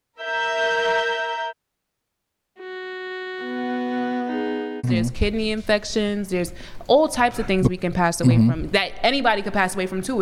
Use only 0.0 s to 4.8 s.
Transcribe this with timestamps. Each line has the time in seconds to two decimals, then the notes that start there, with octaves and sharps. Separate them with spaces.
0.19 A#4 E5 A#5 G6
2.59 F#4
3.42 B3
4.27 D#4 G#4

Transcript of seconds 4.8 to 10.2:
Mhm. There's kidney infections. There's all types of things we can pass away Mm-hmm. from that anybody could pass away from too.